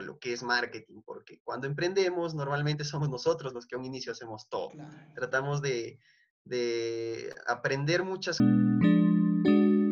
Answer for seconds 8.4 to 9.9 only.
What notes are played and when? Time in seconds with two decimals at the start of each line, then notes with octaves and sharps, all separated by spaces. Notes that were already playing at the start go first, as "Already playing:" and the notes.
Already playing: B2 G#3 B3 D4
8.81 F3 G#3 D4
9.45 G#3 D4 F#4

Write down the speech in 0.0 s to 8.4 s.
lo que es marketing, porque cuando emprendemos normalmente somos nosotros los que a un inicio hacemos todo. Tratamos de, de, aprender muchas